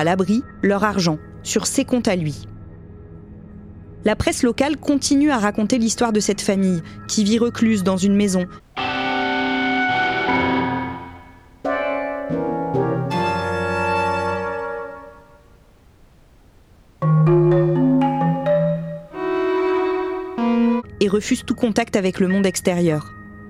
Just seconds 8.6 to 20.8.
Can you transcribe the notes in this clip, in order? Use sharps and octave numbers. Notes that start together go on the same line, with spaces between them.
C4 D4 G4 F#5 D6 E7
B2 E3 G3
F2 B5 C#7
C#4 C5 D5 E5 F#5
E3 B3 C#4 A#4
C3 E3 C4 G4 A#4 C#5
F#2 F3 C#4 A#4 D5 A5
D#3
F4
C#5
C4
G#5
E3
D5
D#4 E4 F#4
A#3 B4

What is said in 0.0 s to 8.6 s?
l'abri leur argent sur ses comptes à lui. La presse locale continue à raconter l'histoire de cette famille qui vit recluse dans une maison